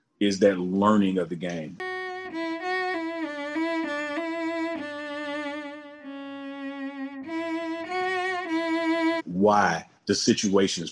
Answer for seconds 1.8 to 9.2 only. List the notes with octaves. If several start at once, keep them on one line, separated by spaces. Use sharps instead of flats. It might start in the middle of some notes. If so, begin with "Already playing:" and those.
Already playing: F#4
E4
F#4
E4
D4
E4
D4
E4
D4
C#4
E4
F#4
E4